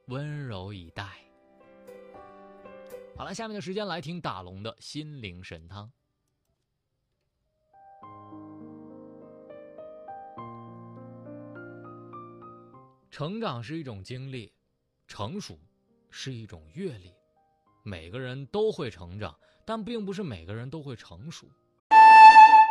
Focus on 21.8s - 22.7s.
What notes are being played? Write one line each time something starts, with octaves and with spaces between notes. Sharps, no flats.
A5